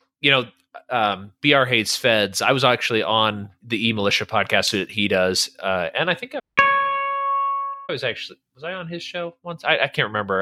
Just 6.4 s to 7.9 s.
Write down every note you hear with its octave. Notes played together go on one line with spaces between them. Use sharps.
C#5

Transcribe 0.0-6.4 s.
you know um br hates feds. I was actually on the e-militia podcast that he does uh and i think i